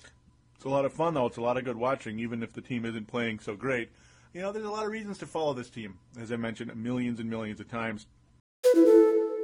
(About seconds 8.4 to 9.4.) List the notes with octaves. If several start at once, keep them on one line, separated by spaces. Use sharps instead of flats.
B4
E4
A4